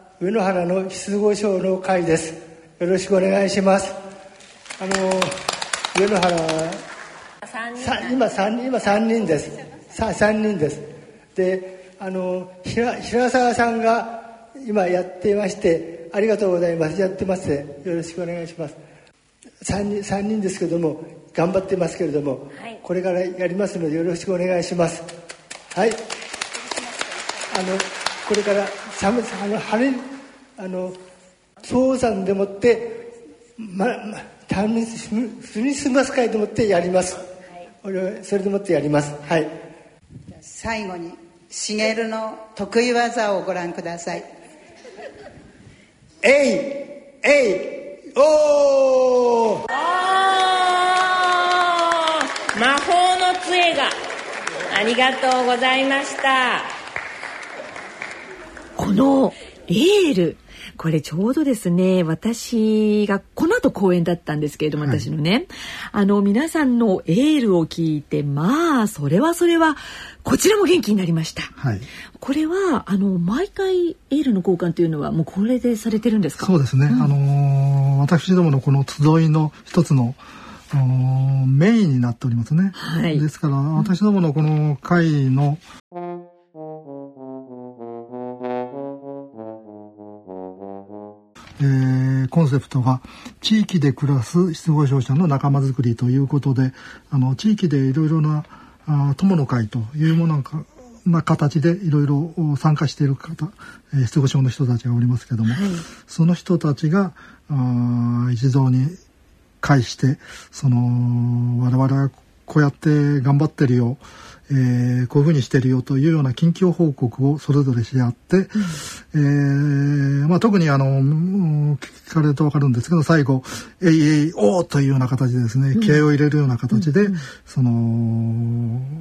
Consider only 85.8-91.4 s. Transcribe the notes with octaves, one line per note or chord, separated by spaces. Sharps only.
F3
D#3
C#3
C3
B2
A#2
B2
B2
C#3
C#3
A2
G#2
G#2
F#2
G2
G#2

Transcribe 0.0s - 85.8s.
上野原の失語症の会です。よろしくお願いします。あの上野原今三人今三人です。さ三人です。であの平平沢さんが今やっていましてありがとうございます。やってます。よろしくお願いします。三人三人ですけども頑張ってますけれども、はい、これからやりますのでよろしくお願いします。はい。あのこれから寒さあの晴れあの早産でもってままタンスミスマス会でもってやります俺それでもってやります。はい。最後に茂の得意技をご覧ください。えいえいおお魔法の杖がありがとうございました。このエールこれちょうどですね私がこの後公演だったんですけれども、私のねあの皆さんのエールを聞いてまあそれはそれはこちらも元気になりました、はい、これはあの毎回エールの交換というのはもうこれでされてるんですか？そうですね、うん、あの私どものこの集いの一つのメインになっておりますね、はい、ですから私どものこの会の、